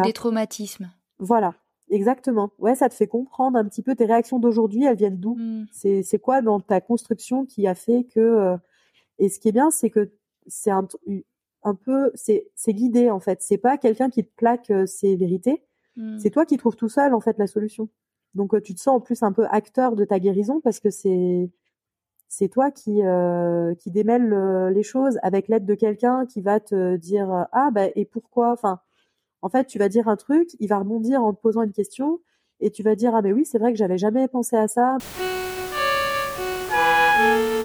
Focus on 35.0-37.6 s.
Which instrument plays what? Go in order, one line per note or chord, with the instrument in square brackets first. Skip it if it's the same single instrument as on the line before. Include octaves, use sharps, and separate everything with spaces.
[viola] F#4
C#5 D5
F#4
[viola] E3 B4 [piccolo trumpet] G#5
[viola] A#3 A4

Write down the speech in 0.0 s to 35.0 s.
ou des traumatismes. voilà Exactement. Ouais, ça te fait comprendre un petit peu tes réactions d'aujourd'hui, elles viennent d'où? Mm. C'est quoi dans ta construction qui a fait que euh, et ce qui est bien, c'est que c'est un, un peu c'est guidé en fait. C'est pas quelqu'un qui te plaque euh, ses vérités. Mm. C'est toi qui trouves tout seul en fait la solution. Donc euh, tu te sens en plus un peu acteur de ta guérison parce que c'est c'est toi qui euh, qui démêle les choses avec l'aide de quelqu'un qui va te dire ah bah et pourquoi? Enfin en fait tu vas dire un truc il va rebondir en te posant une question et tu vas dire ah mais oui c'est vrai que j'avais jamais pensé à ça